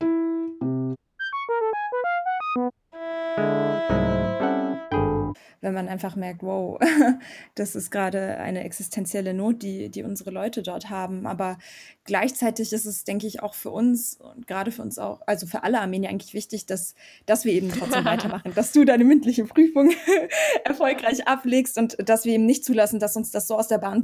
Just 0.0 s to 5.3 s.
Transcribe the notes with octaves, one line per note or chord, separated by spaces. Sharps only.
E4
C3
G6
C#6
A#4
A4
G#5
B4
F5
F#5
D#6
B3
E4
D3 G#3
C2 G#2 F#3 G#3 A3 D#4 C5
G3 C4 C#4 A4 F#5
G#1 G2 D4 G#4 A4 G5 B5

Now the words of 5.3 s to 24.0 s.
wenn man einfach merkt, wow, das ist gerade eine existenzielle Not, die, die unsere Leute dort haben. Aber gleichzeitig ist es, denke ich, auch für uns und gerade für uns auch, also für alle Armenier eigentlich wichtig, dass, dass wir eben trotzdem weitermachen, dass du deine mündliche Prüfung erfolgreich ablegst und dass wir eben nicht zulassen, dass uns das so aus der Bahn